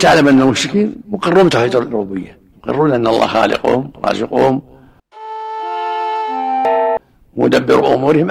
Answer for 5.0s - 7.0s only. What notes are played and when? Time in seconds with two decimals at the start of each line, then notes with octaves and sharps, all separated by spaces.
5.18 A4
5.61 F4
6.28 C4 G5
6.65 A#4 E5 A5